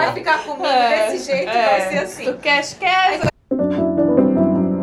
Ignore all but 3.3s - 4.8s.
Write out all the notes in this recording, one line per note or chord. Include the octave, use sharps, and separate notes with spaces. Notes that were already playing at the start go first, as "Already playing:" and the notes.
C4
F#2 D4
F#2 E4
E3 D4
B3
G3 C4
F#2 E4
F#2